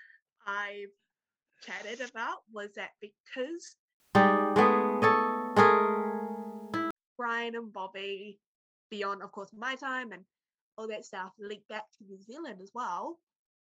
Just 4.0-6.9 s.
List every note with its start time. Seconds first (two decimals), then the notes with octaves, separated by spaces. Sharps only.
4.15 G3 G#3 D#4 G4
4.56 G#3 A3 B3 G#4
5.02 A4 C#5 D#5
5.56 G#3 A3 G#4 A#4
6.74 E4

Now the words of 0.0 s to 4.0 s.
I've chatted about was that because